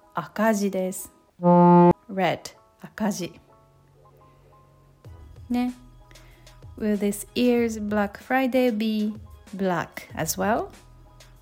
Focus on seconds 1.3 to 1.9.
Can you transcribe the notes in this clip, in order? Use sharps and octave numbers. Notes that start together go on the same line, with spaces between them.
F3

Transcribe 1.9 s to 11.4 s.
red 赤字ね Will this year's Black Friday be black as well.